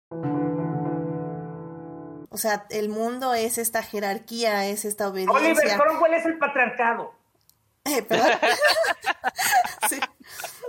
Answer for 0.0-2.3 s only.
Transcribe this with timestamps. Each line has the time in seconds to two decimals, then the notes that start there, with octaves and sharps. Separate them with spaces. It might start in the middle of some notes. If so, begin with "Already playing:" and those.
0.11 E3
0.23 D3
0.34 E3
0.58 E3
0.72 D3
0.85 E3